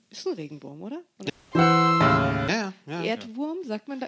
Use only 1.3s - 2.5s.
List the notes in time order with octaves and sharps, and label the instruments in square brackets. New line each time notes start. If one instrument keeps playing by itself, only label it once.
[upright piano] E3 [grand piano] C5 F#5 [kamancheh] C6 E6
[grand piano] D#2 A2 C#3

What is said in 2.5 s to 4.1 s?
Ja, ja, ja. Erdwurm, sagt man da?